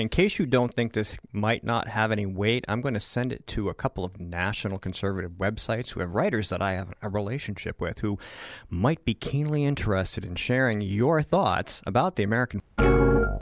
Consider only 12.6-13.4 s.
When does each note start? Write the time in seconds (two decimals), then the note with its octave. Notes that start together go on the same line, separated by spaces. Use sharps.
12.79 G1 A2 C3 C#4 F#4 A#4